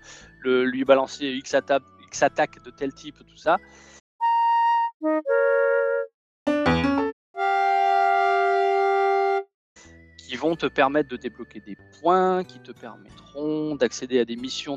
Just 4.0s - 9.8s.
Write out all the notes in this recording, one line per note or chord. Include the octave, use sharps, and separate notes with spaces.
A#5
D#4
A#4 C#5
D4
E2
C#4
A4
G4 F5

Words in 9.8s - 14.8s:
qui vont te permettre de débloquer des points, qui te permettront d'accéder à des missions